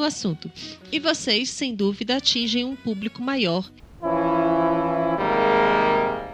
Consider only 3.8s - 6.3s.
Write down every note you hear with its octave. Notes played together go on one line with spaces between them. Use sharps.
E3 F3 C#4 E4
G#2 C3 D#3 G3 G#3 A#3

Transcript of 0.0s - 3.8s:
assunto. E vocês, sem dúvida, atingem um público maior